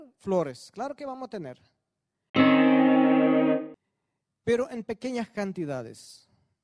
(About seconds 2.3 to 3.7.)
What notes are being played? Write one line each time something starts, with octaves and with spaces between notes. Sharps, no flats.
D#3 C4 C#4